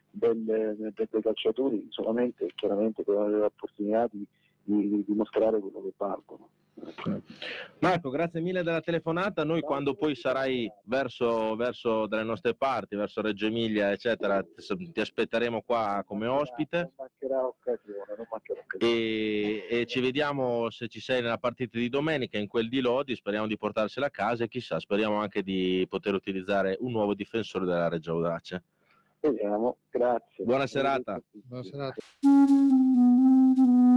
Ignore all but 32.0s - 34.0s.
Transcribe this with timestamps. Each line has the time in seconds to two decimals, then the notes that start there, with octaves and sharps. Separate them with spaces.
32.23 C#4
32.48 C#4
32.70 C4
32.94 B3
33.18 C4
33.56 C4
33.65 B3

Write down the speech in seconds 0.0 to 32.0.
delle, dei calciatori solamente chiaramente per avere l'opportunità di, di, di dimostrare quello che valgono. Marco, grazie mille della telefonata. Noi quando poi sarai verso, verso dalle nostre parti, verso Reggio Emilia, eccetera, ti aspetteremo qua come ospite Non mancherà occasione, non mancherà occasione. e, e ci vediamo se ci sei nella partita di domenica, in quel di Lodi, speriamo di portarsela a casa e chissà, speriamo anche di poter utilizzare un nuovo difensore della Reggio Audace. Vediamo, grazie. Buona serata. Buona serata.